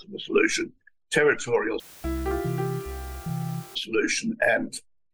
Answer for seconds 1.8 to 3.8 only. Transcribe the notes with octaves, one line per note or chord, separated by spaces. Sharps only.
C2 E4
G4
F4
C3 E3
G4
C2
C3 E3